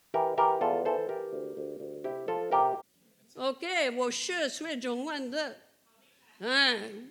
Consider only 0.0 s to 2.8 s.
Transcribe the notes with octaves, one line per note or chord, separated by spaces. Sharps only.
E3 G4 A#4
E3 G4 A#4
E2 F4 A4
E3 A4 C5
E3 G4 A#4
D2
D2
D2
C3 E4 G4
F3 F4 A4
C3 G4 A#4